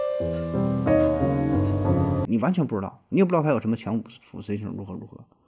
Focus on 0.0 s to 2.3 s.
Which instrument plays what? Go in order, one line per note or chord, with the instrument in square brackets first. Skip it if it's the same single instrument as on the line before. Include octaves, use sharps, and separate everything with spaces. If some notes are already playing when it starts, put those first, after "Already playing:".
Already playing: [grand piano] C5 D5
[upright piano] E2
B2 G3 C4
[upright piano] D#2 [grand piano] C#5 D#5
[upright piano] C#3 F#3 A#3
G1
F2 C#3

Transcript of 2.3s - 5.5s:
你完全不知道，你也不知道它有什么强腐蚀性如何如何。